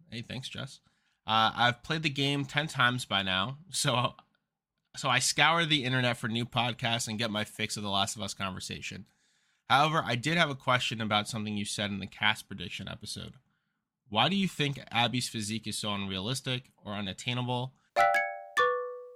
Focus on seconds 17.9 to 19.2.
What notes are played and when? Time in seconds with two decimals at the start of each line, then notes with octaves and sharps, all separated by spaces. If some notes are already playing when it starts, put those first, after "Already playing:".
17.96 D5 F5 G5 E6 F#6 B6
18.14 G#6 C#7
18.57 B4 C#6 D6 A6